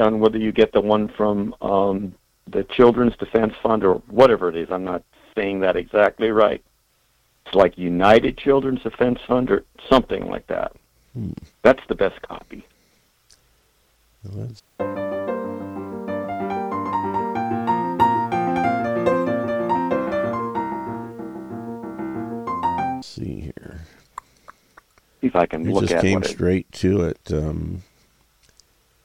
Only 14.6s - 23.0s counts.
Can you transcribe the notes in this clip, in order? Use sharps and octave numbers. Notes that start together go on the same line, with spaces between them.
G2 C5
G2 D5
G3 D5
A#3 C5
G2
G2
G3
A#3
G2 D5
G2 F5
G3
G5
A#3
G2 C6
G2 C6
A#5
G3
A#3 A#5
A#2 G5
A#2
F3 A#5
C4
A#2 A#5
A#2
F3 G5
C4
G5
A#2 F5
A#2
D5
F3
C4 C5
A#2 D5
A#2 D5
F3
A#5
C4
C2 C5
C2 D5
A#2
C6
A#3
C2 A#5
C2
A#2
A#3
C2
C2
A#2
A#3
C2
C2
A#2
A#3
F2 C6
F2 A#5
C3 G5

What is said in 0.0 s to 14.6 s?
on whether you get the one from um, the Children's Defense Fund or whatever it is. I'm not saying that exactly right. It's like United Children's Defense Fund or something like that. Hmm. That's the best copy. Let's